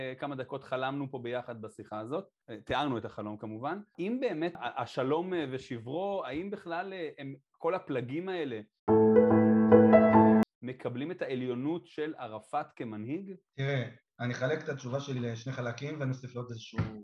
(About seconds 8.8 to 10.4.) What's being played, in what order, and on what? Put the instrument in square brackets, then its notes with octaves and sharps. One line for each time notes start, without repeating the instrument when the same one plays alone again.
[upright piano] A2 A4
B4
A2
A2 B4
E5
A2 A5